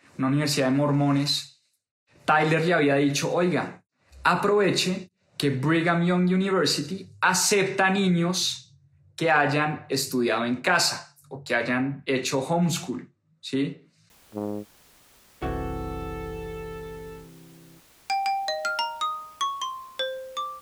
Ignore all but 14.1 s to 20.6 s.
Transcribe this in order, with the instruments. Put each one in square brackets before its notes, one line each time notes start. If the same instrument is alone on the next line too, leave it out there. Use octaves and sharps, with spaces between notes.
[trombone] G#2
[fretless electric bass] F#1 C2 [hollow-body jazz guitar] C3 E3 F#4 [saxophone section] A4
[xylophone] G5
G5
D#5
F6
A#5
D#6
C#6
C6
C5
D6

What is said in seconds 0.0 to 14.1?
una universidad de mormones, Tyler le había dicho, oiga, aproveche que Brigham Young University acepta niños que hayan estudiado en casa o que hayan hecho homeschool, ¿sí?